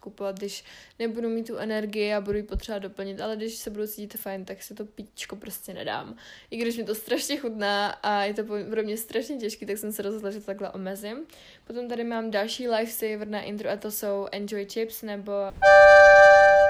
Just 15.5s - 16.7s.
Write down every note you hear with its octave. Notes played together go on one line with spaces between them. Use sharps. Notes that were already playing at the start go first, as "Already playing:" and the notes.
D5 G5